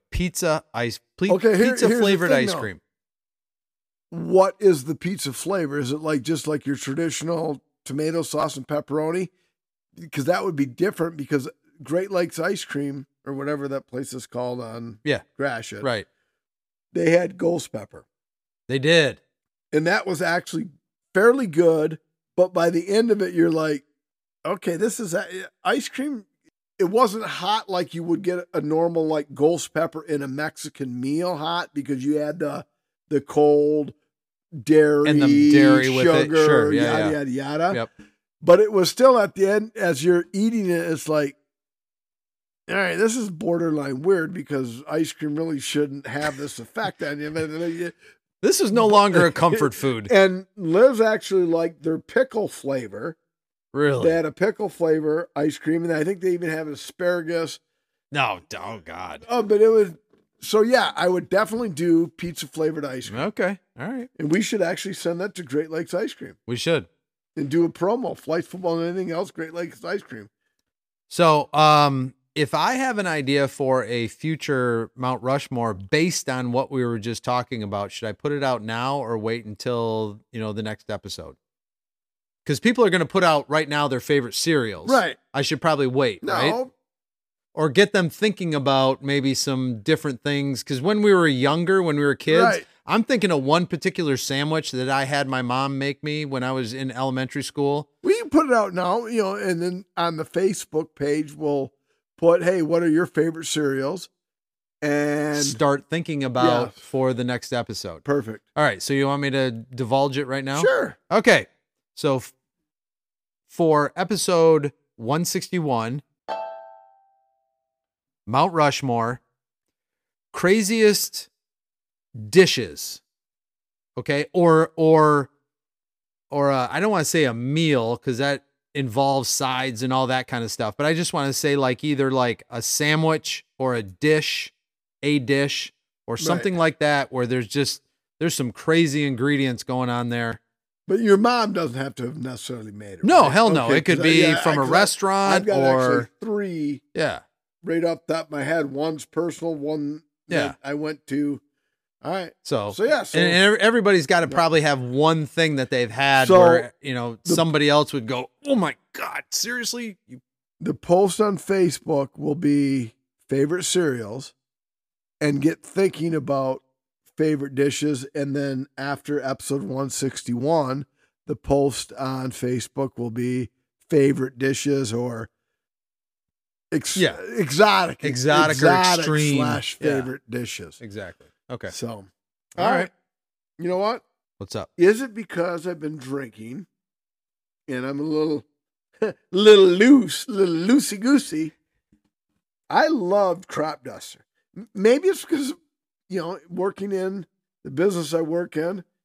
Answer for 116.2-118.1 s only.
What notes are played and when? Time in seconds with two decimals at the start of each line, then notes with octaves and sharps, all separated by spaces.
116.29 E5 G5 A5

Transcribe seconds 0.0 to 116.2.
Pizza ice, ple- Okay, here- pizza flavored thing, ice though. cream. What is the pizza flavor? Is it like just like your traditional tomato sauce and pepperoni? Because that would be different because Great Lakes ice cream or whatever that place is called on Yeah. Gratiot, Right. they had ghost pepper. They did. and that was actually fairly good. But by the end of it, you're like, okay, this is ice cream. It wasn't hot like you would get a normal like ghost pepper in a Mexican meal hot because you had the the cold dairy And the dairy with it. sugar, Sure, yeah, yada yeah. yada yada. Yep. But it was still at the end as you're eating it, it's like, all right, this is borderline weird because ice cream really shouldn't have this effect on you. This is no longer a comfort food. And Liz actually liked their pickle flavor. Really? They had a pickle flavor ice cream, and I think they even have asparagus. No. Oh God. Oh, but it was so yeah. I would definitely do pizza flavored ice cream, Okay. All right. and we should actually send that to Great Lakes Ice Cream We should. and do a promo. Flight football and anything else, Great Lakes Ice Cream. So, um, if I have an idea for a future Mount Rushmore based on what we were just talking about, should I put it out now or wait until you know the next episode? Because people are going to put out right now their favorite cereals. Right? I should probably wait. No, Right. Or get them thinking about maybe some different things. Because when we were younger, when we were kids, Right. I'm thinking of one particular sandwich that I had my mom make me when I was in elementary school. we can put it out now, you know, and then on the Facebook page we'll put, hey, what are your favorite cereals? And start thinking about Yeah. for the next episode. perfect. All right. So you want me to divulge it right now? Sure. Okay. So f- for episode 161,